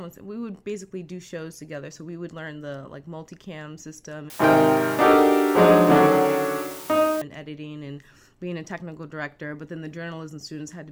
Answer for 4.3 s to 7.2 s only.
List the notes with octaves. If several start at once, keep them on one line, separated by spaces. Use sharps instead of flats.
G#1 C3 D#3 A#4 G5
D4 D#4 F#4 G4 A4 A#4
F3 F#3 G#3 D4 D#4
D3 D#3 F#3 C#4 D4 F#4
D#4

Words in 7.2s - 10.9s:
and editing and being a technical director. But then the journalism students had to